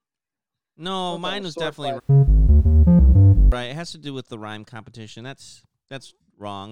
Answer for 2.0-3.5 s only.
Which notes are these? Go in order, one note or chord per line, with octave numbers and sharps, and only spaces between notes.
C#3
G#1
D2
D#2
F3
C2
G2
G1